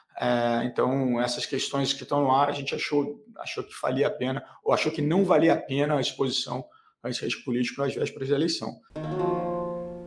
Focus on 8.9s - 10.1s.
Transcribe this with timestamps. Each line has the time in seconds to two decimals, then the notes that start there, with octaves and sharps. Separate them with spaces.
8.96 D#3
9.03 A#3
9.11 F#3
9.19 F3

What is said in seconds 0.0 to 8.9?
É, então, essas questões que estão no ar, a gente achou, achou que valia a pena, ou achou que não valia a pena a exposição a esse risco político nas vésperas da eleição.